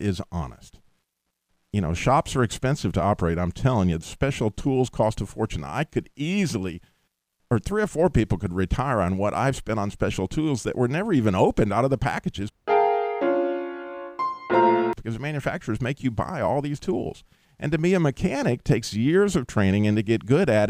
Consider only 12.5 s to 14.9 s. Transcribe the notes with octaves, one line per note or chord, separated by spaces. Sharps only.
G#4 A#4 F5 G5 A5
C#4 D4 F4
C6
B1 A#2 A3 F4 C5 A#5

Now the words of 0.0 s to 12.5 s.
is honest? You know, shops are expensive to operate. I'm telling you, special tools cost a fortune. I could easily or three or four people could retire on what I've spent on special tools that were never even opened out of the packages